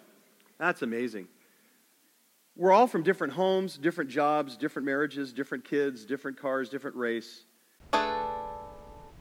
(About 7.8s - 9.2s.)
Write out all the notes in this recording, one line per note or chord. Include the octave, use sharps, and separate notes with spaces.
A3 D4 G#4 A4 B4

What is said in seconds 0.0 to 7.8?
that's amazing. We're all from different homes, different jobs, different marriages, different kids, different cars, different race.